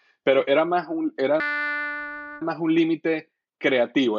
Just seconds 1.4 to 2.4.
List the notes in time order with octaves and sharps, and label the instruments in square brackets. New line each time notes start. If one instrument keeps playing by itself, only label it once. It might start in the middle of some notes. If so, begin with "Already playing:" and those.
Already playing: [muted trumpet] D4